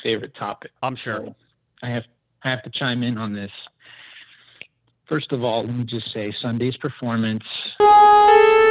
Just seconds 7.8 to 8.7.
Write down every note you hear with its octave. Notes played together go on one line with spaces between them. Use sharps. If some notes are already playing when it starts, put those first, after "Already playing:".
Already playing: G#4
A4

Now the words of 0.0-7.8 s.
favorite topic. I'm sure. So I have I have to chime in on this. First of all, let me just say Sunday's performance.